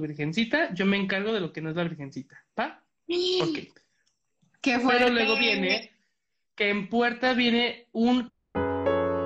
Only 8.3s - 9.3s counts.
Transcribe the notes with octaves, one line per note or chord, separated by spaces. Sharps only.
F#2 G#4 B4
F3 A4 C#5